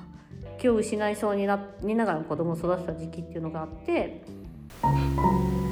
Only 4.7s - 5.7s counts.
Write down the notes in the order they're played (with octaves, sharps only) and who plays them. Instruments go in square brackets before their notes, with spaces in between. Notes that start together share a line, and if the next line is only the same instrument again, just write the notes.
[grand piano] C#2 A#5
B5
F#3 A#5